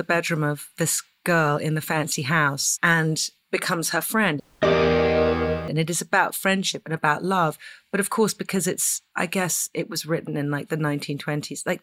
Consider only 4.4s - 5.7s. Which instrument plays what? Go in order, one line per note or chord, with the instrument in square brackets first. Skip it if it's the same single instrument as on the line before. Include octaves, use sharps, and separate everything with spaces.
[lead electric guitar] E2 [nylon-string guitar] G4 D5 [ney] A#4 [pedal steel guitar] D#5 D6 D#6